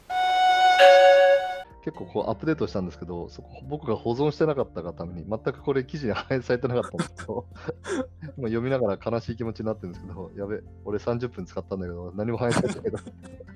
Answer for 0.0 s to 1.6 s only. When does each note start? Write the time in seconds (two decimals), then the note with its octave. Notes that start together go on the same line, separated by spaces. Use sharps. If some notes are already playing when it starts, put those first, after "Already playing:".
0.13 F#5
0.79 C#5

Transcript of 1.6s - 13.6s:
結構こうアップデートしたんですけど、そこ僕が保存してなかったがために、全くこれ記事に反映されてなかったんですけど、今読みながら悲しい気持ちになってるんですけど、やべ、俺30分使ったんだけど、何も反映されてないけど、